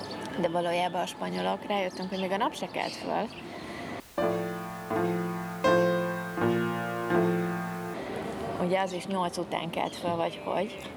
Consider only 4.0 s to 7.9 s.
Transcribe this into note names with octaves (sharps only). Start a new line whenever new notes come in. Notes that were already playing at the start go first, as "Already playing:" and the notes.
A2 F3 D5
A2
F3
A2 F3 C5
A#2 F3
A2 F3